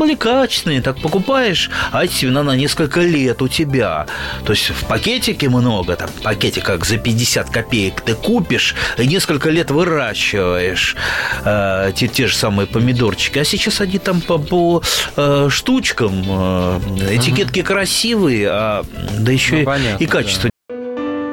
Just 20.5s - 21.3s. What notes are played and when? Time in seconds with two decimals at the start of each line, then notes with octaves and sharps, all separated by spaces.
20.70 B3
20.97 D4